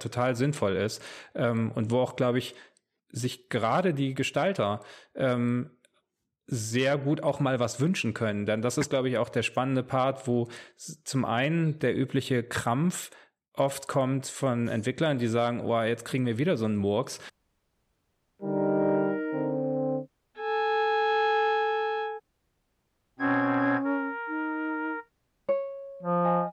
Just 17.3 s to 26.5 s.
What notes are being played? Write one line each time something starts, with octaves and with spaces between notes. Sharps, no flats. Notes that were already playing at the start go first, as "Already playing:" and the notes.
D3 G3 D#4 A#4
D3 C4
A4 G#5
B2 C4 C#4 G#6
A#4
D#4
C#5
F3
D#5 G#5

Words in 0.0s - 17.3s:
total sinnvoll ist ähm, und wo auch, glaube ich, sich gerade die Gestalter ähm, sehr gut auch mal was wünschen können. Denn das ist, glaube ich, auch der spannende Part, wo zum einen der übliche Krampf oft kommt von Entwicklern, die sagen, oh, jetzt kriegen wir wieder so einen Murks.